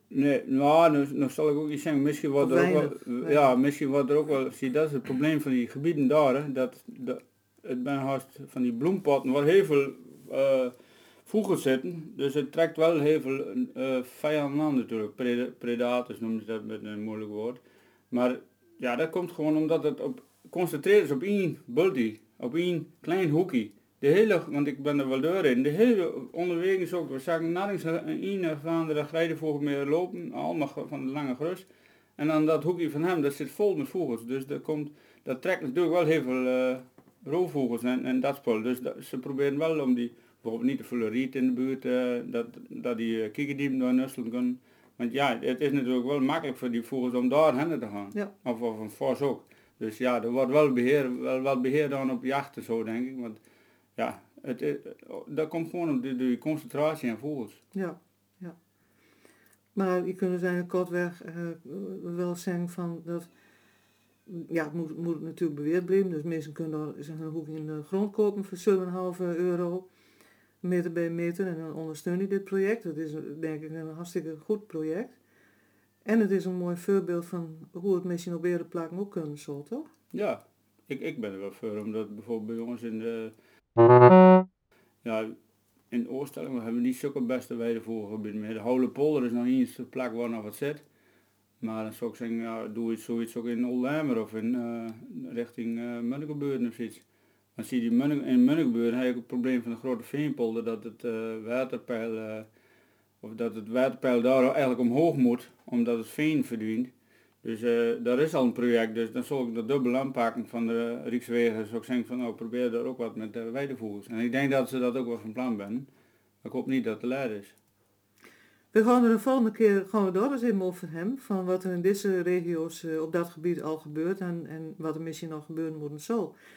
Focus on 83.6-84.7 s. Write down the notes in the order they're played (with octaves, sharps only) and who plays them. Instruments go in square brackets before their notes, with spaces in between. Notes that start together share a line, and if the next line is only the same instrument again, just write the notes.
[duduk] A#2
B2
B2
F#3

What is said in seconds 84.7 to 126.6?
ja, in Oorstelling we hebben niet zulke beste weidevoergebieden meer. De Holle Polder is nog niet eens de plek waar nog wat zit. Maar dan zou ik zeggen, ja, doe iets, zoiets ook in Oldhamer of in uh, richting uh, of iets. Dan zie je Munnik, in Munnikenbuurt heb je het probleem van de grote veenpolder dat het uh, waterpeil, of dat het waterpeil daar eigenlijk omhoog moet, omdat het veen verdwijnt. Dus uh, dat is al een project, dus dan zal ik de dubbele aanpakken van de Rijkswegen, zou ik zeggen van nou probeer daar ook wat met de weidevoers. En ik denk dat ze dat ook wel van plan zijn. Ik hoop niet dat het te laat is. We gaan er de volgende keer gaan we door eens even over hem, van wat er in deze regio's uh, op dat gebied al gebeurt en, en wat er misschien nog gebeuren moet en zo.